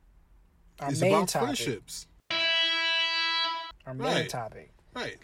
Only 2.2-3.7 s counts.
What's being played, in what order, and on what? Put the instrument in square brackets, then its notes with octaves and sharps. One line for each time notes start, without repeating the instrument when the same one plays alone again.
[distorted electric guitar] E4